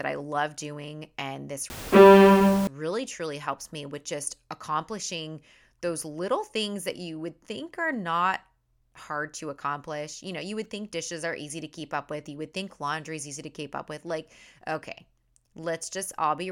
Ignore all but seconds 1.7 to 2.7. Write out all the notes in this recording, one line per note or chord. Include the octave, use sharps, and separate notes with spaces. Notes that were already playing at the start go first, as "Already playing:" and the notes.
G3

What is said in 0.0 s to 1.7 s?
that I love doing. And this